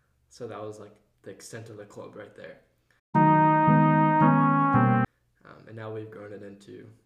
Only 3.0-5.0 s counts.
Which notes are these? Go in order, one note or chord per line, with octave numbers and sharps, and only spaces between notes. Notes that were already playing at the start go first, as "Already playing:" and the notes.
D#3 F#3 A3 D#4
D#3 G#3 B3
D#3 G#3 B3 C#4
B2 G3 A#3 C4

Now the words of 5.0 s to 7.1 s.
Um, and now we've grown it into